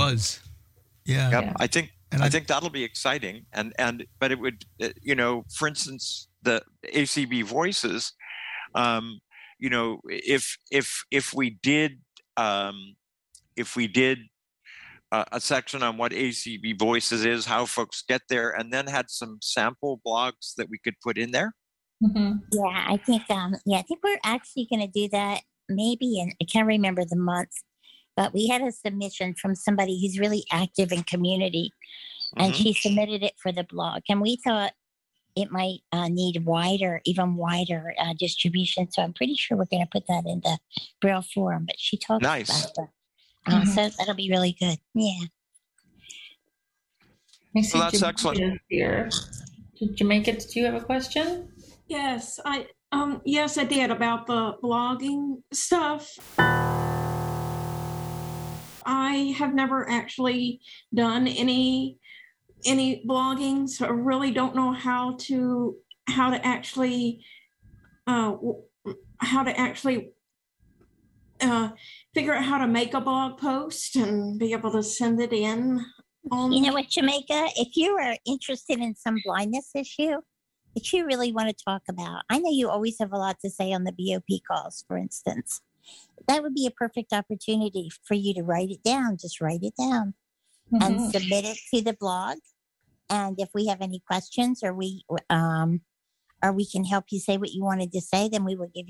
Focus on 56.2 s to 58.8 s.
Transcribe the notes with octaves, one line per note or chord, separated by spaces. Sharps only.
D#1 B5 F#6 A6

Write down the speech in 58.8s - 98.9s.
I have never actually done any any blogging, so I really don't know how to how to actually uh how to actually uh figure out how to make a blog post and be able to send it in on You know what, Jamaica? If you are interested in some blindness issue that you really want to talk about, I know you always have a lot to say on the BOP calls, for instance. That would be a perfect opportunity for you to write it down. Just write it down and Mhm. submit it to the blog. And if we have any questions or we um, or we can help you say what you wanted to say, then we will give